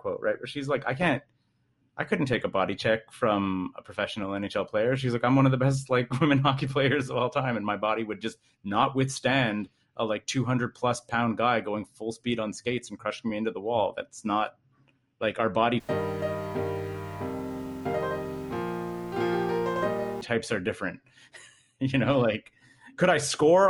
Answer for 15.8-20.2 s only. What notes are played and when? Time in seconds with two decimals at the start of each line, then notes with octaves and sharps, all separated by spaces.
15.89 G2 D#3 G3 D#5
16.22 D#5
16.55 G2 D#3 G3
17.20 F2 C3 D#3 G3
17.85 F2 C3 D#3 G3 F5
17.94 D#5
18.02 C5
18.11 D#5
18.51 A#2 F3
19.12 G4
19.16 A#2 F3 F4
19.33 G4
19.49 A#4
19.66 C5
19.76 C5
19.82 A#2 G3 D#5
19.99 D#5